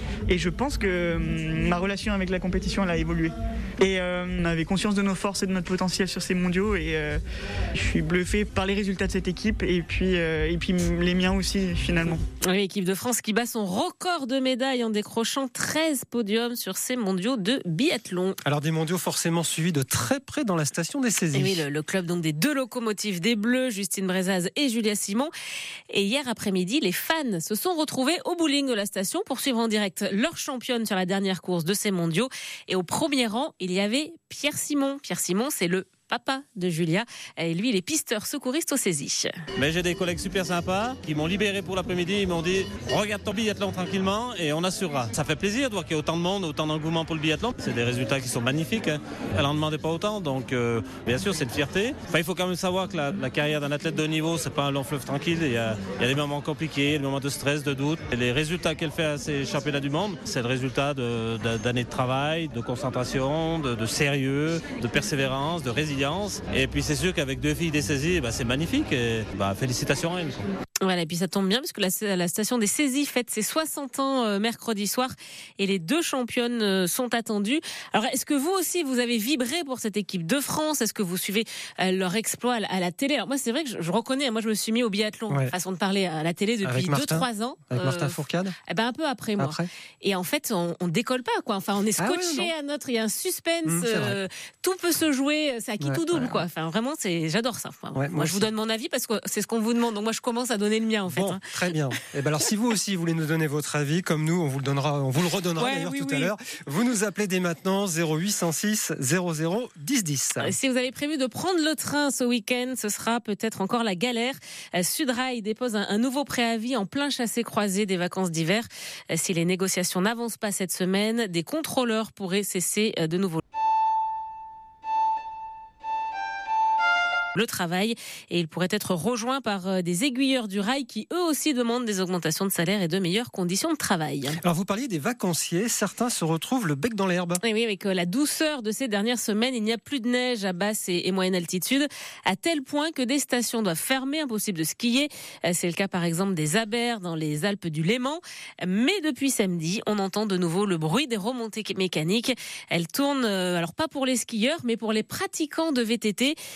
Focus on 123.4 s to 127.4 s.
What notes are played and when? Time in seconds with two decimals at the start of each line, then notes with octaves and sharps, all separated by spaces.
123.54 A5
124.84 A5
125.82 A5
126.14 G5
126.47 A5
126.80 F5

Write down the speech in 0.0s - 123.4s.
et je pense que hum, ma relation avec la compétition elle a évolué. Et euh, on avait conscience de nos forces et de notre potentiel sur ces mondiaux et euh, je suis bluffé par les résultats de cette équipe et puis, euh, et puis les miens aussi finalement. Oui, L'équipe de France qui bat son record de médailles en décrochant 13 podiums sur ces mondiaux de biathlon. Alors des mondiaux forcément suivis de très près dans la station des saisies. Et oui, le, le club donc des deux locomotives des Bleus, Justine Brezaz et Julia Simon. Et hier après-midi, les fans se sont retrouvés au bowling de la station pour suivre en direct leur championne sur la dernière course de ces mondiaux. Et au premier rang, il y avait Pierre Simon. Pierre Simon, c'est le papa de Julia. Et lui, il est pisteur secouriste aux saisies. Mais j'ai des collègues super sympas qui m'ont libéré pour l'après-midi. Ils m'ont dit regarde ton biathlon tranquillement et on assurera. Ça fait plaisir de voir qu'il y a autant de monde, autant d'engouement pour le biathlon. C'est des résultats qui sont magnifiques. hein. Elle en demandait pas autant, donc euh, bien sûr c'est une fierté. Enfin, il faut quand même savoir que la, carrière d'un athlète de haut niveau, c'est pas un long fleuve tranquille. Il y, a, des moments compliqués, des moments de stress, de doute. Et les résultats qu'elle fait à ces championnats du monde, c'est le résultat d'années de, travail, de concentration, de, de sérieux, de persévérance, de résilience. Et puis c'est sûr qu'avec deux filles dessaisies, bah, c'est magnifique. Et, bah, félicitations à elle. Voilà, et puis ça tombe bien parce que la, la station des saisies fête ses 60 ans euh, mercredi soir et les deux championnes euh, sont attendues. Alors, est-ce que vous aussi, vous avez vibré pour cette équipe de France? Est-ce que vous suivez euh, leur exploit à la, à la télé? Alors moi, c'est vrai que je, je reconnais, moi je me suis mis au biathlon, Ouais. façon de parler à la télé depuis Martin 2-3 ans. Avec Euh, Martin Fourcade eh ben un peu après moi. après. Et en fait, on, on décolle pas quoi. Enfin, on est Ah ouais, scotché à notre. Il y a un suspense. Mmh, euh, tout peut se jouer. C'est à qui Ouais, tout double quoi. Enfin, vraiment, c'est j'adore ça. Enfin, Ouais, moi moi, je vous donne mon avis parce que c'est ce qu'on vous demande. Donc moi, je commence à donner le mien en fait. Bon, hein. très bien. Et ben alors, si vous aussi voulez nous donner votre avis, comme nous, on vous le donnera, on vous le redonnera Ouais, d'ailleurs oui, tout à oui. l'heure. Vous nous appelez dès maintenant 0806 00 10 10. Euh, Si vous avez prévu de prendre le train ce week-end, ce sera peut-être encore la galère. Euh, Sudrail dépose un, un nouveau préavis en plein chassé-croisé des vacances d'hiver. Euh, Si les négociations n'avancent pas cette semaine, des contrôleurs pourraient cesser euh, de nouveau